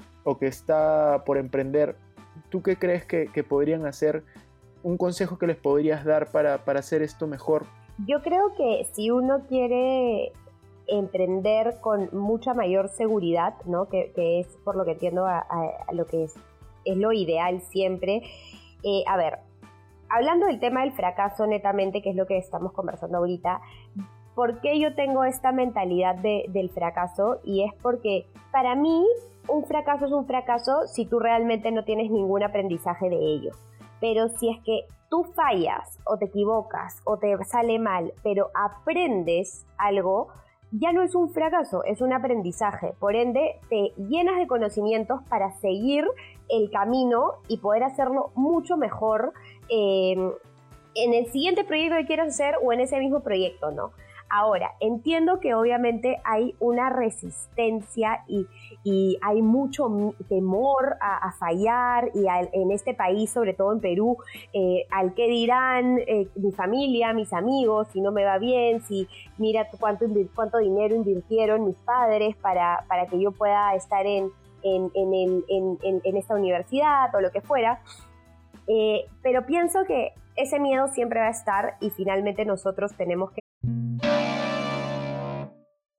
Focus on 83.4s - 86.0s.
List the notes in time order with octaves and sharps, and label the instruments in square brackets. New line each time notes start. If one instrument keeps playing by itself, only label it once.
[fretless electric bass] B2 A#3
[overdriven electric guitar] C#2 [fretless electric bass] A#3 D4 [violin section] D5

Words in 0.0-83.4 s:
o que está por emprender, ¿tú qué crees que, podrían hacer? ¿Un consejo que les podrías dar para, hacer esto mejor? Yo creo que si uno quiere emprender con mucha mayor seguridad, ¿no? que, es por lo que entiendo a, lo que es, es lo ideal siempre. Eh, a ver, hablando del tema del fracaso netamente, que es lo que estamos conversando ahorita, ¿por qué yo tengo esta mentalidad del fracaso? Y es porque para mí un fracaso es un fracaso si tú realmente no tienes ningún aprendizaje de ello. Pero si es que tú fallas o te equivocas o te sale mal, pero aprendes algo, ya no es un fracaso, es un aprendizaje. Por ende, te llenas de conocimientos para seguir el camino y poder hacerlo mucho mejor em, en el siguiente proyecto que quieras hacer o en ese mismo proyecto, ¿no? Ahora, entiendo que obviamente hay una resistencia y, hay mucho temor a, fallar y en este país, sobre todo en Perú, eh, al que dirán eh, mi familia, mis amigos, si no me va bien, si mira cuánto, dinero invirtieron mis padres para, para que yo pueda estar en, en, en, esta universidad o lo que fuera. Eh, pero pienso que ese miedo siempre va a estar y finalmente nosotros tenemos que